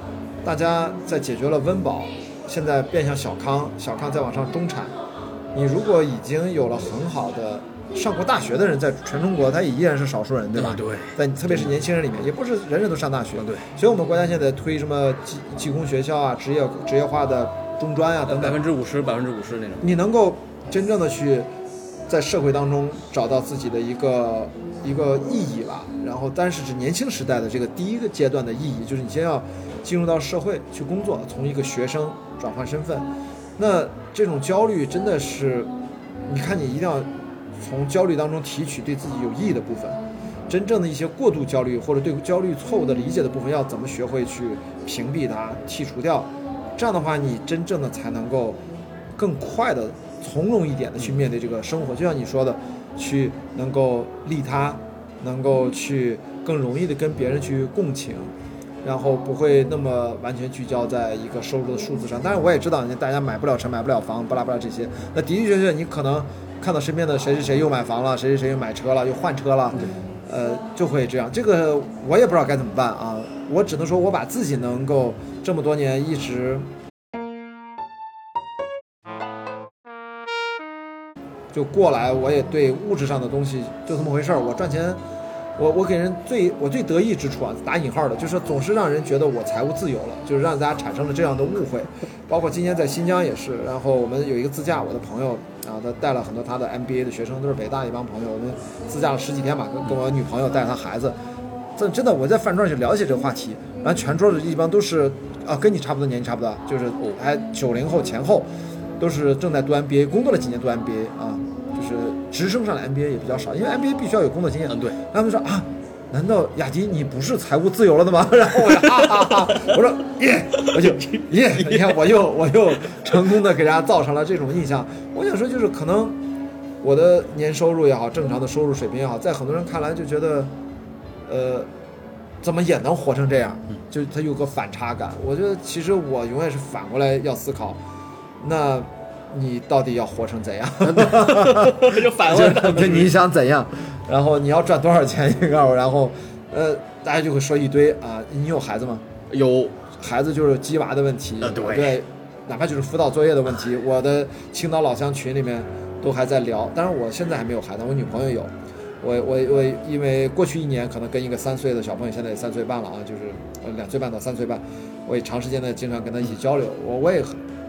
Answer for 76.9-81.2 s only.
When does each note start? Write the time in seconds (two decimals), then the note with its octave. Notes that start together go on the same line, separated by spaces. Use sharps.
77.14 A#3
77.78 A5
78.35 A#5
78.59 C#5
79.05 A2 F3
79.20 B3 F5 F#5 A5
79.47 E3 C5
79.86 A#3
80.26 A#4
80.59 D#4